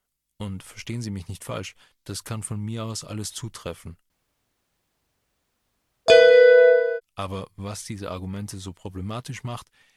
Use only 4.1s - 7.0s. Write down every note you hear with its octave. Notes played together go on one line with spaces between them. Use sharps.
A#4 B4 E5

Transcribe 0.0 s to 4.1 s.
Und verstehen Sie mich nicht falsch, das kann von mir aus alles zutreffen.